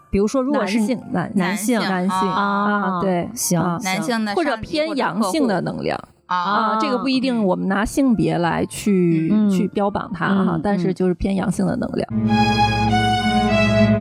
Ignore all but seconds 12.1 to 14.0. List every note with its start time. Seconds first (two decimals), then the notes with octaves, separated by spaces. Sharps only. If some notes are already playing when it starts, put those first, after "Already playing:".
Already playing: B1 A2 G#3
12.30 G#5
12.90 F#5
13.22 B1 A2 G#3
13.53 E5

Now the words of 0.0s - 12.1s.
比如说如果是男性，男男性男性啊，对行啊男性的或者偏阳性的能量啊，啊，这个不一定我们拿性别来去嗯去标榜它哈嗯，但是就是偏阳性的能量。